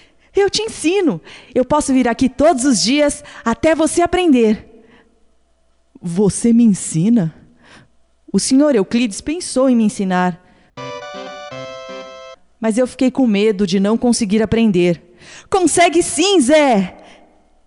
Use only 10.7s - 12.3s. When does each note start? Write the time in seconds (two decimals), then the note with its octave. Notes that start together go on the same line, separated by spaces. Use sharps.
10.77 C3 B4 D5
11.02 D5 F#5
11.14 G3 C4
11.26 D5 F#5
11.51 C3 C5 E5
11.89 G3 C4